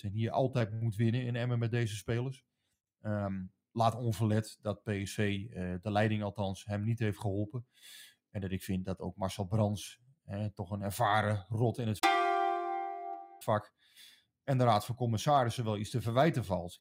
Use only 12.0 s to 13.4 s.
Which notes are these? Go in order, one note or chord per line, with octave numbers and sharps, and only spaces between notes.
F4 G4